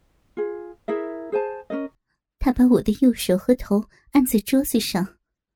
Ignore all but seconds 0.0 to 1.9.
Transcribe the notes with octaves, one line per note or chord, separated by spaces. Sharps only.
F4 G#4
E4 G#4 A#4 E5
G#4 C5 G#5 A5
C#4 D#4 A#4 D#5